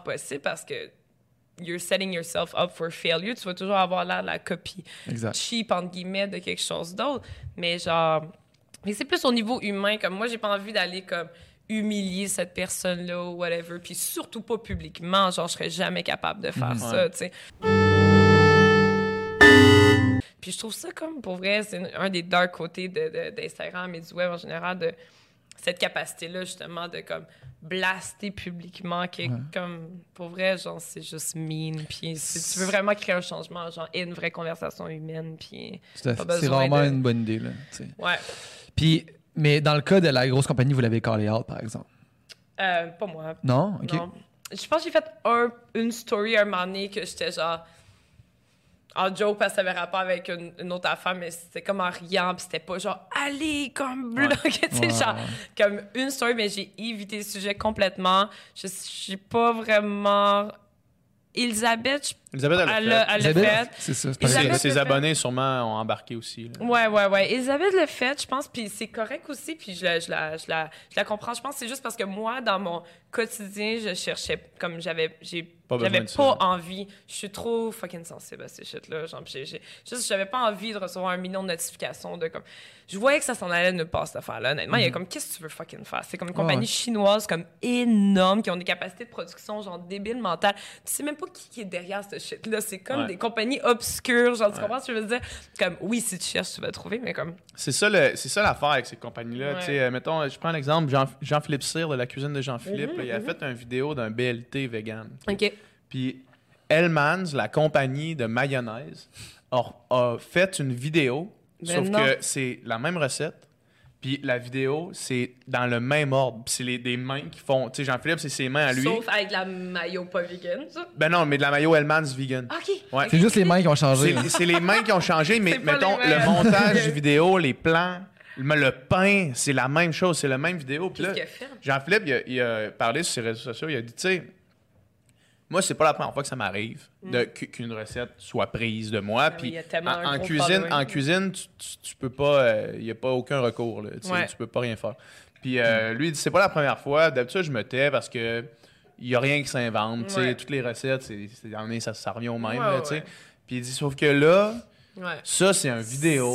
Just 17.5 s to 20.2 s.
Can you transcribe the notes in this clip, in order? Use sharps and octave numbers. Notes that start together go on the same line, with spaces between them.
G2 D#3 G3 A4
G2 A#2 C4 D4 G#4 B5 A6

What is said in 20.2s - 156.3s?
Puis je trouve ça comme, pour vrai, c'est un des dark côtés de, de- d'Instagram et du web en général de cette capacité-là, justement, de comme blaster publiquement, qui est comme, pour vrai, genre, c'est juste mean. Puis si tu veux vraiment créer un changement, genre, et une vraie conversation humaine, puis. C'est vraiment de- une bonne idée, là. tu sais. ouais. Puis, mais dans le cas de la grosse compagnie, vous l'avez callé out, par exemple? Euh, pas moi. Non? OK. Non. Je pense que j'ai fait un, une story un moment donné que j'étais genre en joke parce que ça avait rapport avec une, une autre affaire, mais c'était comme en riant, puis c'était pas genre allez comme tu sais, Ouais, genre comme une story, mais j'ai évité le sujet complètement. Je suis pas vraiment. Elisabeth, je- Elisabeth, elle l'a elle fait. fait. C'est ça. ses, abonnés sûrement ont embarqué aussi. là. Ouais, ouais, ouais. Elisabeth l'a fait, je pense, puis c'est correct aussi, puis je la, je, la, je, la, je la comprends. Je pense que c'est juste parce que moi, dans mon quotidien, je cherchais, comme j'avais, j'ai, j'avais pas envie. Je suis trop fucking sensible à ces shit-là. Genre, j'ai, j'ai, juste, j'avais pas envie de recevoir un million de notifications de comme, je voyais que ça s'en allait ne pas cette affaire-là. Honnêtement, il y a comme, qu'est-ce que tu veux fucking faire? C'est comme une compagnie ouais. chinoise, comme énorme, qui ont des capacités de production, genre débiles mentales. Tu sais même pas qui, qui est derrière ce shit-là. C'est comme Ouais. des compagnies obscures. Genre, tu Ouais. comprends ce que je veux dire? Comme, oui, si tu cherches, tu vas trouver, mais comme, C'est ça, le- c'est ça l'affaire avec ces compagnies-là. Ouais. Tu sais, euh, mettons, je prends l'exemple Jean, Jean-Philippe Cyr de la cuisine de Mhm, Jean-Philippe. là, il a fait une vidéo d'un BLT vegan. OK. Puis Hellmann's, la compagnie de mayonnaise, a, a fait une vidéo, sauf non. que c'est la même recette. Puis la vidéo, c'est dans le même ordre. Puis c'est les- des mains qui font. Tu sais, Jean-Philippe, c'est ses mains à lui. Sauf avec la maillot pas vegan, ça. Ben non, mais de la mayo Hellmann's vegan. OK. Ouais. C'est juste les mains qui ont changé. C'est c'est les mains qui ont changé, mais mettons, le montage du vidéo, les plans, le, le pain, c'est la même chose, c'est la même vidéo. Qu'est-ce qu'il a fait? Jean-Philippe, il, a- il a parlé sur ses réseaux sociaux, il a dit, tu sais, moi, c'est pas la première fois que ça m'arrive de- qu- qu'une recette soit prise de moi. Mm. Ah Puis en, cuisine, en cuisine, tu, tu- tu peux pas, il y a pas aucun recours. Là, tu sais, Ouais. Tu peux pas rien faire. Puis euh, lui, il dit c'est pas la première fois. D'habitude, je me tais parce que il y a rien qui s'invente. Ouais. Toutes les recettes, c'est, ça, ça revient au même. Puis il dit sauf que là, Ouais. ça c'est un vidéo.